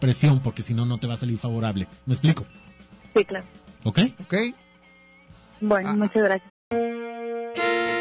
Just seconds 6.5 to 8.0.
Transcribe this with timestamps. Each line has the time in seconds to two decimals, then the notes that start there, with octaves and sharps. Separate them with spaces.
6.71 A#3
7.56 F4 A4 A#4